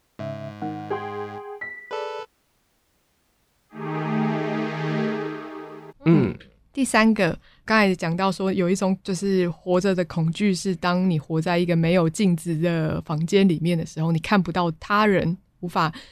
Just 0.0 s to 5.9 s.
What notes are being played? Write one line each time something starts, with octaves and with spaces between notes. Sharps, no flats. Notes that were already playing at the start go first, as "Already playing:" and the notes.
G#2 C#3 E5
D#3 F#5
G#4 G5 C6
B6
G#4 A4 B4 D5
D#3 A3 D#4 G4 G#4